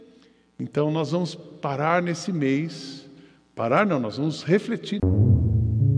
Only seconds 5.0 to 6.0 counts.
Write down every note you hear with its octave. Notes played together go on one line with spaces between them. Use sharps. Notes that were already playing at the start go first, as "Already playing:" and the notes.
F#2
G#2
B2
E2
A2
C#3